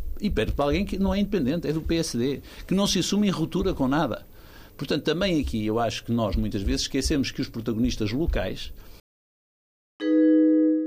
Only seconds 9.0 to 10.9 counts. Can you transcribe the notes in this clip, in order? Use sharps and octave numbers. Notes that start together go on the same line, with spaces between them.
D#4 G#4 B4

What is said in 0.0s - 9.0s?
E perde para alguém que não é independente, é do PSD, que não se assume em ruptura com nada. Portanto, também aqui eu acho que nós muitas vezes esquecemos que os protagonistas locais